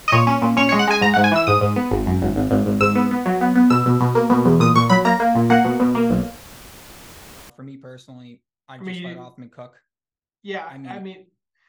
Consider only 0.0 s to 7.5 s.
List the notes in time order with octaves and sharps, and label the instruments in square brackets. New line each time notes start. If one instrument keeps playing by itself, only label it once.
[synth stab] D#5
A#2 C#5
C#4
A#2
C#4 C#5
C#5
G#3
F#5
G#3 G#5
G#2 A#5
F#5
G#2
G#5
E3 E6
G#2 D#6
G#2
B3
G#1
F#2
G#1
G#1
G#1
G#1
G#2 E6
B3
B3
F#3
B3
B3
B2 E6
B2
B2
A#3
B2
E2
A#2 D#6
A#2 C#6
F#3 B5
A#3 A#5
A#3
A#2
A#3 F#5
B2
B2
A#3
B1